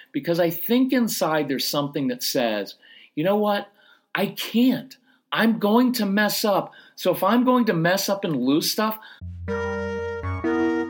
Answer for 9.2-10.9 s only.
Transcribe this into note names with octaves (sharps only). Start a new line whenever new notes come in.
F2
G3 A#4
F#2 C#6
B3 E4 A#4